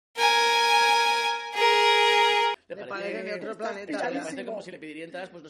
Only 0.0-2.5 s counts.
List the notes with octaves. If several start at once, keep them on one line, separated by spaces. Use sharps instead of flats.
A#4 G#5
G#4 A#4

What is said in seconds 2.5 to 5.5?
le, Le parecen de otro planeta, le parece como si le pediría entradas, pues no